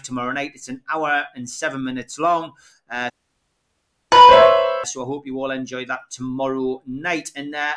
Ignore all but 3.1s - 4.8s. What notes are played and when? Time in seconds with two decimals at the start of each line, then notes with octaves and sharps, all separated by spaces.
4.12 B4 A#5
4.29 C5 C#5 E5